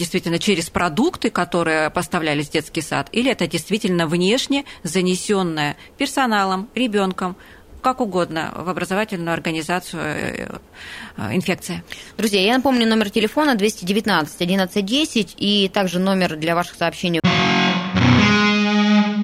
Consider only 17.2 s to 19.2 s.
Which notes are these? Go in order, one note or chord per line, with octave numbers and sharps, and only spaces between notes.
F#3 F5
F#2 B2
G#3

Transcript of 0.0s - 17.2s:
действительно через через продукты, которые поставлялись в детский сад, или это действительно внешне занесенное персоналом, ребенком, как угодно в образовательную организацию э, э, инфекция. Друзья, я напомню номер телефона 219 1110 и также номер для ваших сообщений